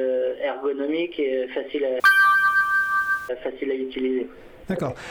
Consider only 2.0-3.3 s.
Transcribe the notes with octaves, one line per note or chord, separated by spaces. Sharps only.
D6 G6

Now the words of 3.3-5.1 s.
facile à utiliser. D'accord.